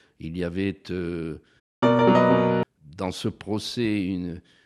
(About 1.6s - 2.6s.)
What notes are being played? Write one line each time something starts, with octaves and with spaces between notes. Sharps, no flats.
B2 A#4 D5
A#4 D5
F#3 A#3
B4 D#5
B2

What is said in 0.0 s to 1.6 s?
Il y avait euh,